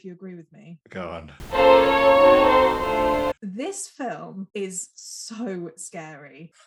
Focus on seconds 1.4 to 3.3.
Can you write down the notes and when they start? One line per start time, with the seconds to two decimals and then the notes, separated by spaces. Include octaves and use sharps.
1.54 A#3 C#4 F4 A4 C5
1.85 C#5
2.16 C4 D#4 F#4 A4
2.47 C5
2.78 A3 D4 F4 A4 C5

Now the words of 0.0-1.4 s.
you agree with me. Go on.